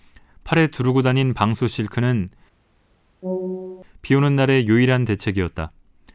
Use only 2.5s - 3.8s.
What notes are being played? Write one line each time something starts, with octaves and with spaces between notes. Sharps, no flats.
F#3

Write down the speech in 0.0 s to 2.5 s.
팔에 두르고 다닌 방수 실크는